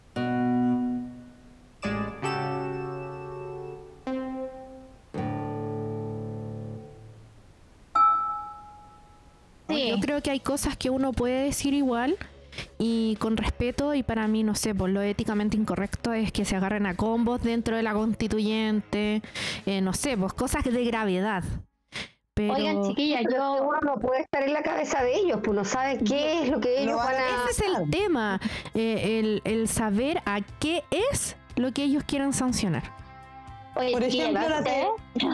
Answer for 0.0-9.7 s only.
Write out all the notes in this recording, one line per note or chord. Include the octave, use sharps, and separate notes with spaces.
B2
A1 G#3 G#4 D5 D6 E7
C#3 F#4 G4 A4 E7
C4
D2 A2
G#5 E6